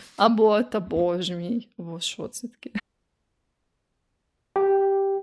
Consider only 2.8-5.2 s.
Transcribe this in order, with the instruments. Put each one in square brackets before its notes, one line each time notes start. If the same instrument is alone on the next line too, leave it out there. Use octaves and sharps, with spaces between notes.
[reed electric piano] G4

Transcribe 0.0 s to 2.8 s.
Або та боже мій, або що це таке.